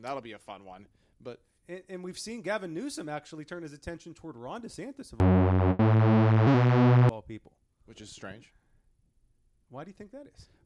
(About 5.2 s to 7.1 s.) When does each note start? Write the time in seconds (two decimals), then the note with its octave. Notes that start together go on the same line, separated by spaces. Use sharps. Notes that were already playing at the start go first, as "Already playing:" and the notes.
Already playing: F#2
5.79 A2
6.47 C#3
6.54 B2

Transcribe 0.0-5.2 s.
That'll be a fun one. But and, and we've seen Gavin Newsom actually turn his attention toward Ron DeSantis of